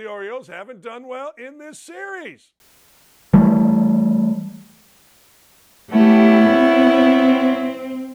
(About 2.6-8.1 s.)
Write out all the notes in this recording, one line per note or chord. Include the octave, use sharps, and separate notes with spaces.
E3 G3 A3
A3 B3 C#4 E4 G4
C4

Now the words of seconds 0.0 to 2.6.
The Orioles haven't done well in this series.